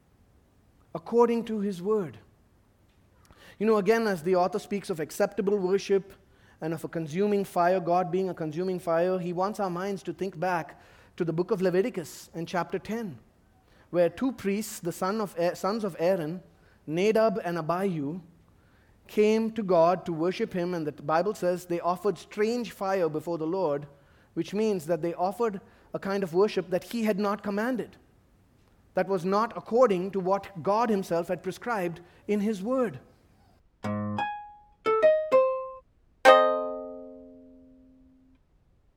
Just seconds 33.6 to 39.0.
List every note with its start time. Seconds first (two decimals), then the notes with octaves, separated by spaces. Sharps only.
33.84 G#2
34.18 G#5
34.86 A4
35.03 D#5
35.32 C5
36.25 C4 A4 C5 D#5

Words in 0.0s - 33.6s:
According to his word. You know, again, as the author speaks of acceptable worship and of a consuming fire, God being a consuming fire, he wants our minds to think back to the book of Leviticus in chapter 10, where two priests, the son of, sons of Aaron, Nadab and Abihu, came to God to worship him, and the Bible says they offered strange fire before the Lord, which means that they offered a kind of worship that he had not commanded, that was not according to what God himself had prescribed in his word.